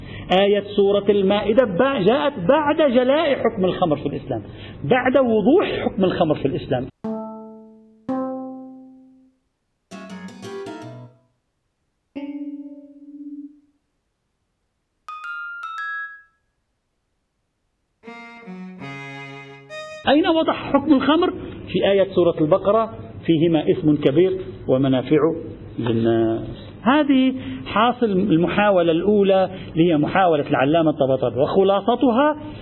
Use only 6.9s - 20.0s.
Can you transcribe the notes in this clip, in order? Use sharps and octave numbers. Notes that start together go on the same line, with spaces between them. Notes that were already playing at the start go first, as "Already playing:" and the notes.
A3
C4
G#3 C#4 F4 E5
F#2 G#3 G#4 C#5
B3
C#4 F4 G4 B4
D#4 E4 A4 F5
B2
C#4 D4
D#6
F6
E6
G#6
A#3
F#3
C#3 G#4
D#5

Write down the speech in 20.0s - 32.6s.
أين وضح حكم الخمر؟ في آية سورة البقرة فيهما اسم كبير ومنافع للناس. هذه حاصل المحاولة الأولى هي محاولة العلامة الطبطبي وخلاصتها